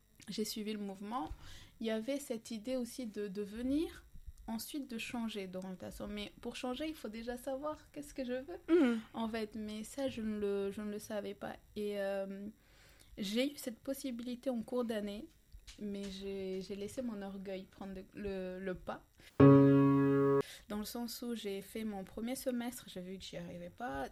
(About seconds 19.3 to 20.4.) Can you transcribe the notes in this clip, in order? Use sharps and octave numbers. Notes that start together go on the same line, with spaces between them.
C#3 C#4